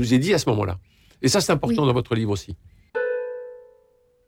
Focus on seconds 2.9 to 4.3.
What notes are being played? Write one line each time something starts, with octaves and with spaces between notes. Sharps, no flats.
A4 B4 C5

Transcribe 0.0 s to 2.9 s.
nous est dit à ce moment-là. Et ça, c'est important Oui. dans votre livre aussi.